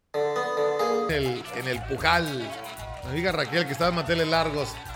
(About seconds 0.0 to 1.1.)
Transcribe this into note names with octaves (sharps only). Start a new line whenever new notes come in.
D3
B3
D3
A#3 G#4